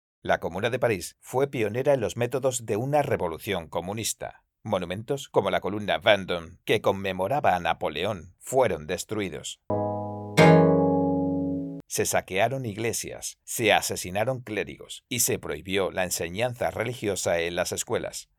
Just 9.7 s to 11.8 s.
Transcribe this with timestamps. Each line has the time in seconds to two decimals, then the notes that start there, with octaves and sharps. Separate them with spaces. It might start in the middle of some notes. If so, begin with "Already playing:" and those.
Already playing: G#2 G#3 B3
10.37 F#2 E3 G#3 C#4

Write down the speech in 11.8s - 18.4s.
Se saquearon iglesias, se asesinaron clérigos y se prohibió la enseñanza religiosa en las escuelas.